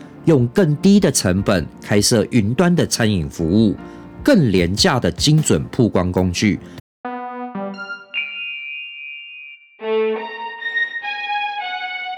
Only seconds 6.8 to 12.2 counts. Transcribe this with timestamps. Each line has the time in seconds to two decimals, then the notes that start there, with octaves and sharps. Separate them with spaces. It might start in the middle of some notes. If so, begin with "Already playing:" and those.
7.05 B3
7.55 G3
7.74 F6
8.14 D7 D#7 F7
9.82 A3
10.17 A#5
10.60 A#6
11.03 G#5
11.61 F#5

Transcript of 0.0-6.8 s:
用更低的成本开设云端的餐饮服务，更廉价的精准曝光工具。